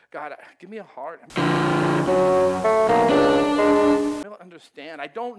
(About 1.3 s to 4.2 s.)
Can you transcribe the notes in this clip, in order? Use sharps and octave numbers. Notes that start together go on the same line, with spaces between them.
D3 F3
F#2 F#3
A3
B1 A#3
C#2 D4
G#3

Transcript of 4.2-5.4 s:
able to understand. I don't